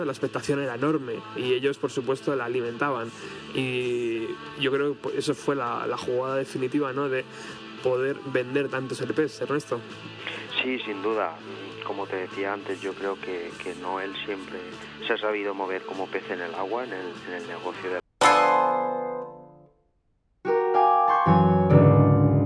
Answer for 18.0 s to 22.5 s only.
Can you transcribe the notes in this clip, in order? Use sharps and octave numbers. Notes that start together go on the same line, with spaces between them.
D3 F3 B3 A4 C5 G#5
F#4 G4 A#4
F5 G5 G#5 D6
A5 C6 C#6 G6 G#6
F#2 E3 C#5 G#5
E1 C#2 G#2 D3 A4 D5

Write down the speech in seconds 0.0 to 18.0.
la expectación era enorme y ellos por supuesto la alimentaban y yo creo que eso fue la, la jugada definitiva ¿no? de poder vender tantos LPs, Ernesto. Sí, sin duda. Como te decía antes, yo creo que, que Noel siempre se ha sabido mover como pez en el agua en el, en el negocio de